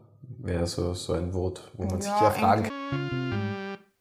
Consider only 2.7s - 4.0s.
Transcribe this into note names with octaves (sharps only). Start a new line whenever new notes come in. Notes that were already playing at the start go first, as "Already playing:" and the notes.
Already playing: C#4
C#3 F4
C3
G#2 G3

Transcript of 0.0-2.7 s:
Wäre so, so ein Wort, wo man ja, sich ja fragen Enkel.